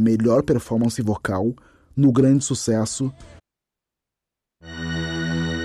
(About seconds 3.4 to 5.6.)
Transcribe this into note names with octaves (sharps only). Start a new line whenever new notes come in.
E2 F#6 A#6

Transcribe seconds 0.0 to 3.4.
melhor performance vocal no grande sucesso